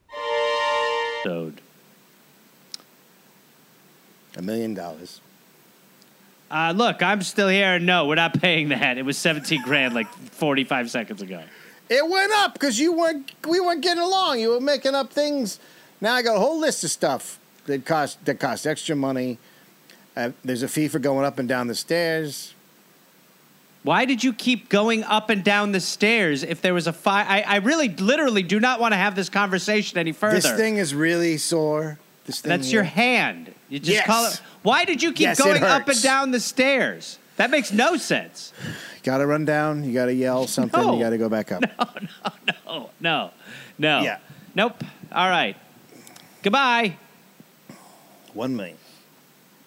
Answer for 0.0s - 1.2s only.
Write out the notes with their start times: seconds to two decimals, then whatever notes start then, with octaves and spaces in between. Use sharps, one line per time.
0.14 A#4 D5 A5 A#5 C6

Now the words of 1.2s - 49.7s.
owed. A million dollars. Uh, look, I'm still here. No, we're not paying that. It was 17 grand like 45 seconds ago. It went up because you weren't. We weren't getting along. You were making up things. Now I got a whole list of stuff that cost that cost extra money. Uh, there's a fee for going up and down the stairs. Why did you keep going up and down the stairs if there was a fire? I, I really, literally do not want to have this conversation any further. This thing is really sore. This thing That's here. your hand. You just Yes. call it. Why did you keep Yes, going up and down the stairs? That makes no sense. You Got to run down. You got to yell something. No. You got to go back up. Oh, no. No. No, no. Yeah. Nope. All right. Goodbye. One million.